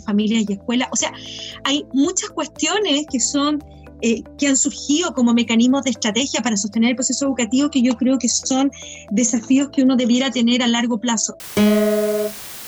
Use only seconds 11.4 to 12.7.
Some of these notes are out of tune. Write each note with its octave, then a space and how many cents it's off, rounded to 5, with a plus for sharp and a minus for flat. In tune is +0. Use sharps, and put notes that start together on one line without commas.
G#3 +15 E5 -30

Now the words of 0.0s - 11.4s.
familias y escuelas. O sea, hay muchas cuestiones que son eh, que han surgido como mecanismos de estrategia para sostener el proceso educativo que yo creo que son desafíos que uno debiera tener a largo plazo.